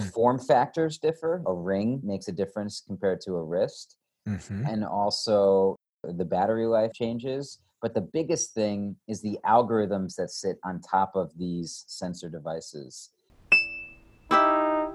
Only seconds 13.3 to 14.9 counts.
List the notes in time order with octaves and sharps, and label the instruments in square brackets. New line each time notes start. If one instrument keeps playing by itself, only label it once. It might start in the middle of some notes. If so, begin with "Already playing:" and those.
[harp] E7
[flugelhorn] D#4 [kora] E4 G4 E5